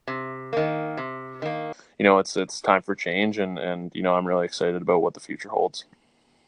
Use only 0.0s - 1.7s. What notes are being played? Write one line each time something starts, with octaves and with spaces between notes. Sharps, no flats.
C3
D#3 A#3
C3
D#3 A#3